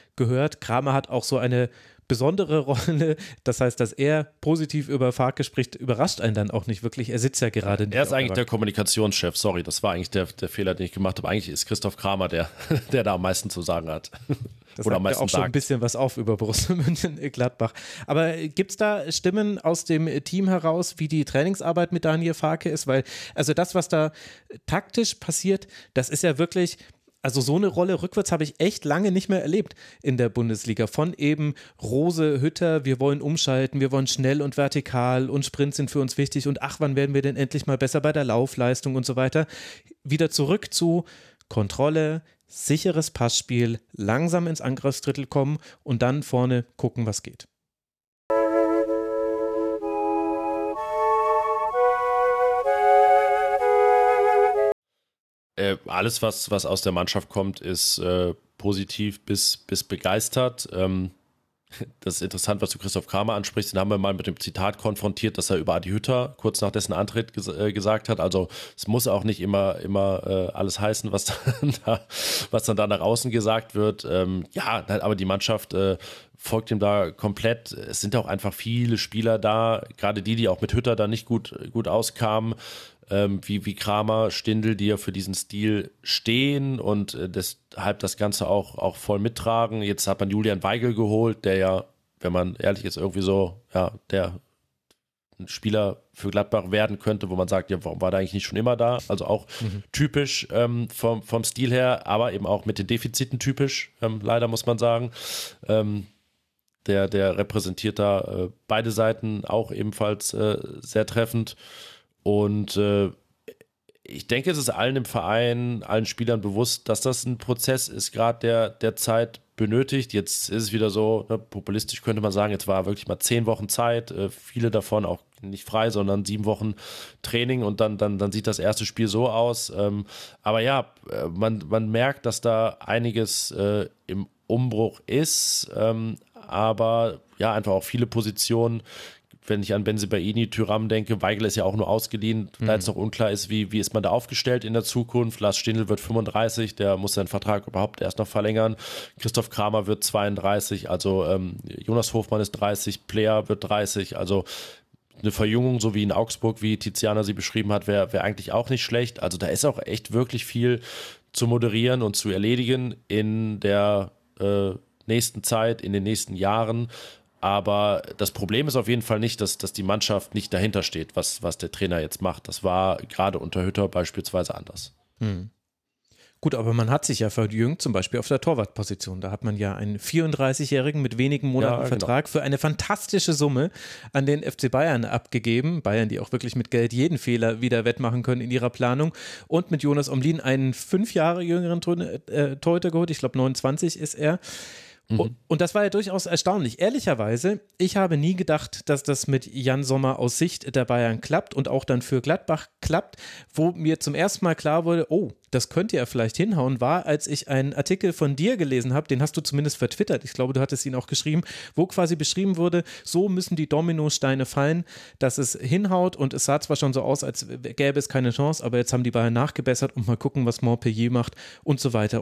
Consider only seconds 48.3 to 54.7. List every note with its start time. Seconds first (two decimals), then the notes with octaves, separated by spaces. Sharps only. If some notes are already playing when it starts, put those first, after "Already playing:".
Already playing: E4 A4 C#5
48.85 E4 A4 C#5
49.80 E4 G#4 C#5 G#5
50.74 A4 D#5 A5 C#6
51.68 B4 F#5 C#6
52.64 G#4 C#5 F#5
53.58 G#4 B4 F#5
54.52 G#4 C#5 E5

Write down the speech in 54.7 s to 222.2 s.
Äh, alles, was, was aus der Mannschaft kommt, ist äh, positiv bis, bis begeistert. Ähm, das ist interessant, was du Christoph Kramer ansprichst. Den haben wir mal mit dem Zitat konfrontiert, dass er über Adi Hütter kurz nach dessen Antritt ges äh, gesagt hat. Also es muss auch nicht immer immer äh, alles heißen, was dann da, was dann da nach außen gesagt wird. Ähm, ja, aber die Mannschaft äh, folgt ihm da komplett. Es sind auch einfach viele Spieler da, gerade die, die auch mit Hütter da nicht gut gut auskamen ähm, wie, wie Kramer, Stindel, die ja für diesen Stil stehen und äh, deshalb das Ganze auch, auch voll mittragen. Jetzt hat man Julian Weigel geholt, der ja, wenn man ehrlich ist, irgendwie so, ja, der ein Spieler für Gladbach werden könnte, wo man sagt, ja, warum war der eigentlich nicht schon immer da? Also auch mhm. typisch ähm, vom, vom Stil her, aber eben auch mit den Defiziten typisch, ähm, leider muss man sagen. Ähm, der, der repräsentiert da äh, beide Seiten auch ebenfalls äh, sehr treffend. Und äh, ich denke, es ist allen im Verein, allen Spielern bewusst, dass das ein Prozess ist, gerade der, der Zeit benötigt. Jetzt ist es wieder so, ne, populistisch könnte man sagen, jetzt war wirklich mal zehn Wochen Zeit, äh, viele davon auch nicht frei, sondern sieben Wochen Training und dann, dann, dann sieht das erste Spiel so aus. Ähm, aber ja, äh, man, man merkt, dass da einiges äh, im Umbruch ist, ähm, aber ja, einfach auch viele Positionen wenn ich an Benzibaini, Tyram denke, Weigel ist ja auch nur ausgeliehen, mhm. da jetzt noch unklar ist, wie, wie ist man da aufgestellt in der Zukunft. Lars Stindl wird 35, der muss seinen Vertrag überhaupt erst noch verlängern. Christoph Kramer wird 32, also ähm, Jonas Hofmann ist 30, Player wird 30, also eine Verjüngung, so wie in Augsburg, wie Tiziana sie beschrieben hat, wäre wär eigentlich auch nicht schlecht. Also da ist auch echt wirklich viel zu moderieren und zu erledigen in der äh, nächsten Zeit, in den nächsten Jahren. Aber das Problem ist auf jeden Fall nicht, dass, dass die Mannschaft nicht dahinter steht, was, was der Trainer jetzt macht. Das war gerade unter Hütter beispielsweise anders. Hm. Gut, aber man hat sich ja verjüngt, zum Beispiel auf der Torwartposition. Da hat man ja einen 34-Jährigen mit wenigen Monaten ja, genau. Vertrag für eine fantastische Summe an den FC Bayern abgegeben. Bayern, die auch wirklich mit Geld jeden Fehler wieder wettmachen können in ihrer Planung. Und mit Jonas Omlin einen fünf Jahre jüngeren äh, Torhüter geholt. Ich glaube, 29 ist er. Mhm. Und das war ja durchaus erstaunlich. Ehrlicherweise, ich habe nie gedacht, dass das mit Jan Sommer aus Sicht der Bayern klappt und auch dann für Gladbach klappt, wo mir zum ersten Mal klar wurde, oh, das könnte ja vielleicht hinhauen, war, als ich einen Artikel von dir gelesen habe, den hast du zumindest vertwittert, ich glaube, du hattest ihn auch geschrieben, wo quasi beschrieben wurde, so müssen die Dominosteine fallen, dass es hinhaut und es sah zwar schon so aus, als gäbe es keine Chance, aber jetzt haben die Bayern nachgebessert und mal gucken, was Montpellier macht und so weiter